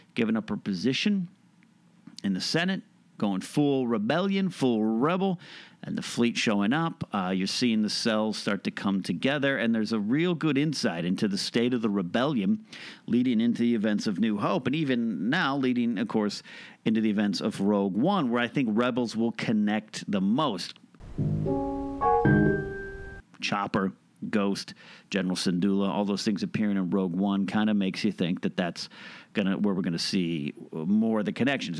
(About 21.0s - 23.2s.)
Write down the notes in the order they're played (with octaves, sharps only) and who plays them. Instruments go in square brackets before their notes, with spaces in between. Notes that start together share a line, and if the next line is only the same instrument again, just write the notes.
[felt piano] G#1
C#4 G4
A#4 F#5 G#5 C#6
D2 G#2 D#3 G#3 G6
G4